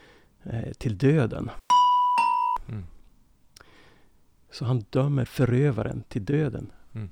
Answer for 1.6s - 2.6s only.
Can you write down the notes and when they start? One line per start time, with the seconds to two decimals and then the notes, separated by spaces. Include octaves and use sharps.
1.70 B5
2.18 A#5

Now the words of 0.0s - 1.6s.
eh, till döden.